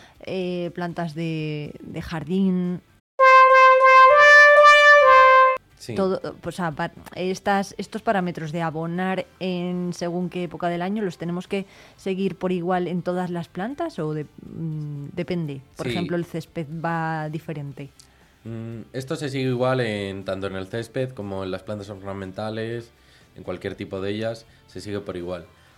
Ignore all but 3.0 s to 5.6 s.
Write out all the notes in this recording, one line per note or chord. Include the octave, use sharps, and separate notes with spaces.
C5
C5
C5
D5
D5
C5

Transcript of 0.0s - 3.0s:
eh, plantas de, de jardín.